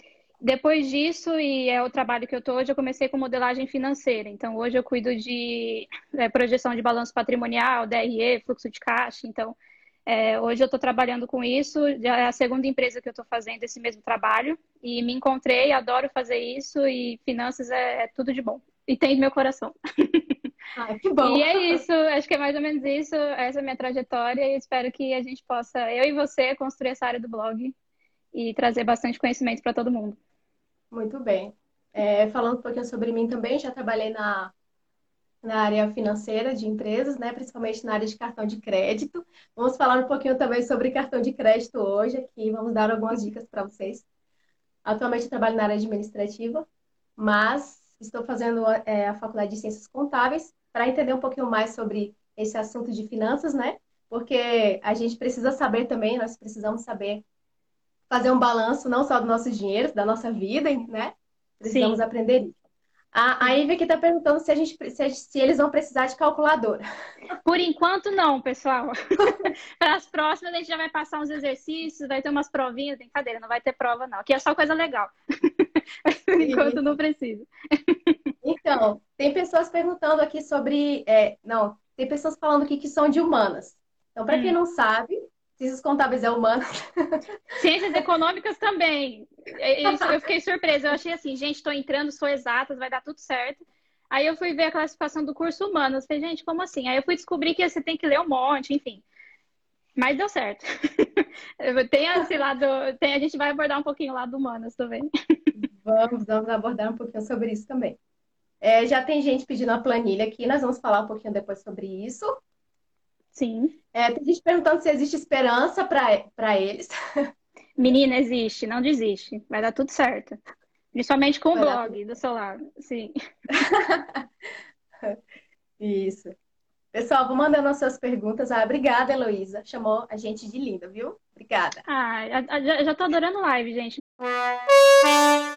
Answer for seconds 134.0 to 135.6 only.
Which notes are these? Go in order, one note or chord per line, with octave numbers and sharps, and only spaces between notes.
B3
C#5
D4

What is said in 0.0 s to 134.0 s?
Depois disso, e é o trabalho que eu estou hoje, eu comecei com modelagem financeira. Então, hoje eu cuido de é, projeção de balanço patrimonial, DRE, fluxo de caixa. Então, é, hoje eu estou trabalhando com isso, já é a segunda empresa que eu estou fazendo esse mesmo trabalho e me encontrei, adoro fazer isso e finanças é, é tudo de bom e tem meu coração. Que bom. E é isso, acho que é mais ou menos isso, essa é a minha trajetória e espero que a gente possa, eu e você, construir essa área do blog e trazer bastante conhecimento para todo mundo. Muito bem. É, falando um pouquinho sobre mim também, já trabalhei na na área financeira de empresas, né, principalmente na área de cartão de crédito. Vamos falar um pouquinho também sobre cartão de crédito hoje aqui, vamos dar algumas dicas para vocês. Atualmente eu trabalho na área administrativa, mas estou fazendo é, a faculdade de Ciências Contábeis para entender um pouquinho mais sobre esse assunto de finanças, né? Porque a gente precisa saber também, nós precisamos saber fazer um balanço não só do nosso dinheiro, da nossa vida, né? Precisamos Sim. aprender isso. A, a Ivy que está perguntando se, a gente, se, se, eles vão precisar de calculadora. Por enquanto, não, pessoal. Para as próximas, a gente já vai passar uns exercícios, vai ter umas provinhas. Brincadeira, não vai ter prova, não. Aqui é só coisa legal. Por enquanto, não precisa. Então, tem pessoas perguntando aqui sobre. É, não, tem pessoas falando aqui que são de humanas. Então, para hum. quem não sabe, Ciências contábeis é humanas. Ciências econômicas também. Isso, eu fiquei surpresa. Eu achei assim, gente, estou entrando, sou exatas, vai dar tudo certo. Aí eu fui ver a classificação do curso humanos. Falei, gente, como assim? Aí eu fui descobrir que você tem que ler um monte, enfim. Mas deu certo. tem esse lado, tem, a gente vai abordar um pouquinho o lado humanas também. Vamos, vamos abordar um pouquinho sobre isso também. É, já tem gente pedindo a planilha aqui, nós vamos falar um pouquinho depois sobre isso. Sim. É, tem gente perguntando se existe esperança para eles. Menina, existe, não desiste. Vai dar tudo certo. Principalmente com o blog do seu lado. Sim. Isso. Pessoal, vou mandando as suas perguntas. Ah, obrigada, Heloísa. Chamou a gente de linda, viu? Obrigada. Ah, já, já tô adorando live, gente.